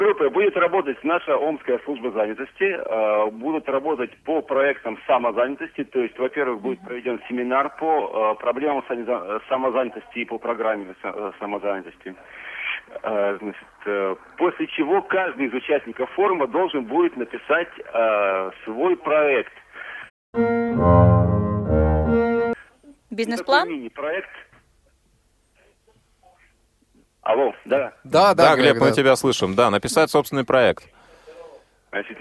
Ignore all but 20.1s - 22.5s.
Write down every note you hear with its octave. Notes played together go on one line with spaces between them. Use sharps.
A#3
F2 A2
G#2
D#2
A#3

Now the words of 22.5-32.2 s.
Бизнес-план? мини-проект. Алло, да. Да, Да, да, Глеб, мы да. тебя слышим. Да, написать собственный проект. Значит,